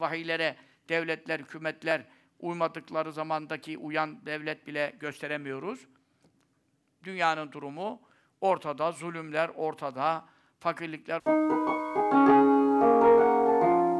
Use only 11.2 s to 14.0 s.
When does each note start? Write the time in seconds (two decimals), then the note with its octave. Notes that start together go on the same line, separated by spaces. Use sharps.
11.26 D#4
11.50 B4
11.67 C#6
11.95 G#4
12.11 C#4
12.26 G#4
12.81 A#3
13.01 A#4
13.18 F#5
13.46 A5
13.61 F3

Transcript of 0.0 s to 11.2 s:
vahiylere devletler, hükümetler uymadıkları zamandaki uyan devlet bile gösteremiyoruz. Dünyanın durumu ortada, zulümler ortada, fakirlikler